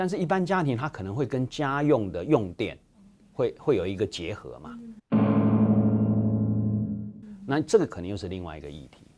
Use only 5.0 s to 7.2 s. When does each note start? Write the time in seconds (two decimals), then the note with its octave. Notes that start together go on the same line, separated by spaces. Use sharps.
5.12 E2 A2 G#3 A3 C#4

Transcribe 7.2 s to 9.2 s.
那这个可能又是另外一个议题。